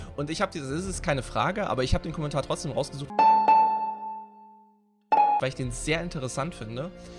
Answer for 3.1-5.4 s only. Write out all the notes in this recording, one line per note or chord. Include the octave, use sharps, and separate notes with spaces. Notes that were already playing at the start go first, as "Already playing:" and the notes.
Already playing: G#3
A5
A5
A5
G#5